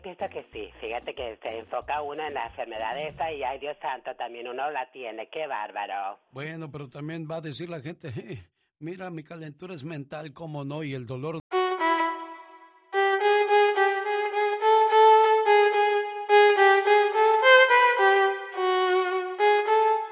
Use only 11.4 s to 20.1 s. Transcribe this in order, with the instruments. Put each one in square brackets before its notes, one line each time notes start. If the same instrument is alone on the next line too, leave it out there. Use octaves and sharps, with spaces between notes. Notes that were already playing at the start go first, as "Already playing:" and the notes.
[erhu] F#4
E4
G4
G#4
G#4
G4
G#4
G#4
A4
A4
G#4
G#4
G#4
G4
G#4
A4
C5
B4
G4
F#4
G#4
A4